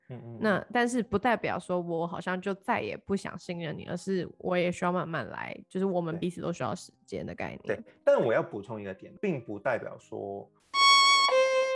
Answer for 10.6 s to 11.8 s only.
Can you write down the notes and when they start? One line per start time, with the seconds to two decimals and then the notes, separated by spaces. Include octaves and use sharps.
10.77 C#6
11.32 C5